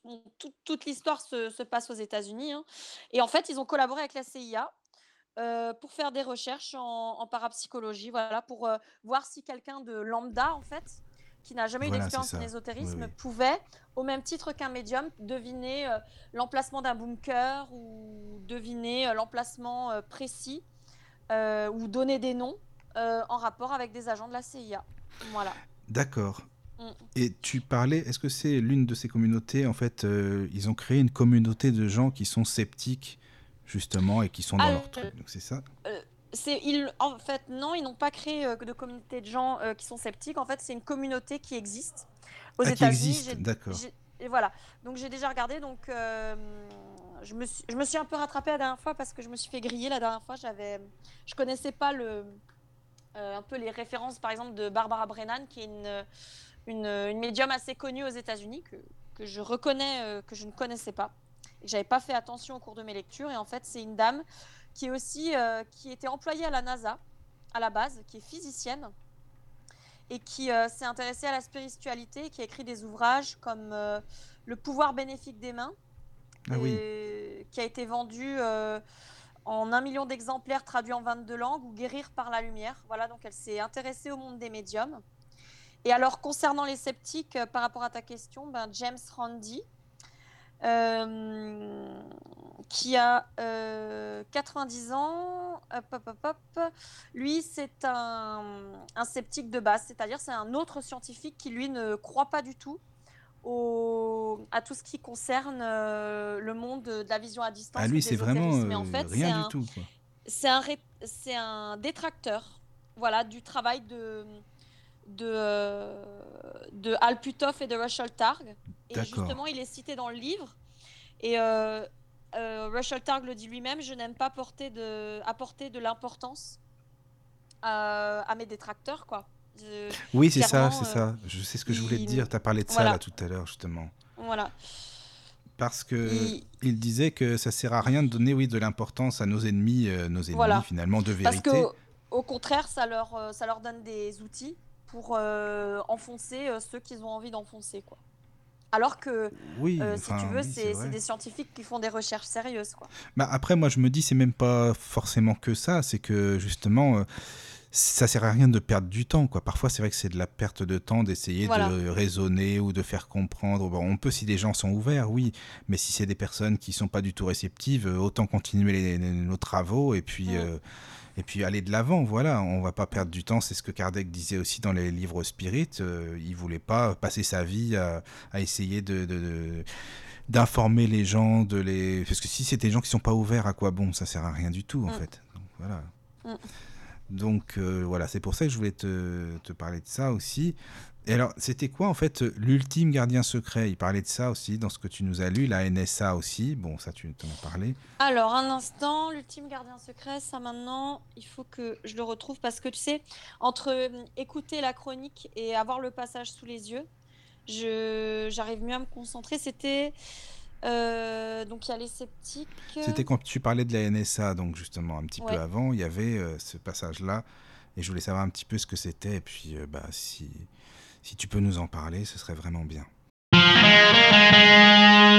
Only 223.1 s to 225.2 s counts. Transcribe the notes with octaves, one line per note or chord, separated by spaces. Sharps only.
F3
A#3
G#3
A#3
G#3
G#3